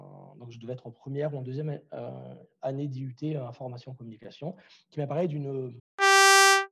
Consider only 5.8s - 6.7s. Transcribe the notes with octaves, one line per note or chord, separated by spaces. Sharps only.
G4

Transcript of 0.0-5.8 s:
donc je devais être en première ou en deuxième euh, année d'IUT information communication, qui m'a parlé d'une,